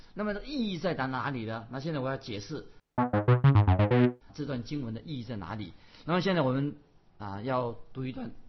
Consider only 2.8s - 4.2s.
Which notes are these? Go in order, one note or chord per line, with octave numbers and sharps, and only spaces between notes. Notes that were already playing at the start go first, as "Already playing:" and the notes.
B2
G#2
B2
C#3
G#2
F#2
G#2
B2